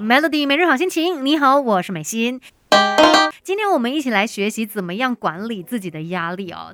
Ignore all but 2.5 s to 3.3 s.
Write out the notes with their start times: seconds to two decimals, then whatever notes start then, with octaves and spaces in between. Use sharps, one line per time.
2.72 G#3 G4
2.98 D#4
3.03 F4
3.14 G4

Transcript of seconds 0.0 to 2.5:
Melody 每日好心情，你好，我是美心。